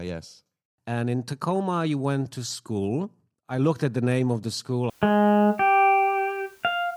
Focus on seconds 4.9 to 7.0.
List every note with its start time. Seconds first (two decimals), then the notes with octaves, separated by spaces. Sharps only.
5.03 G#3
5.59 G4
6.65 F5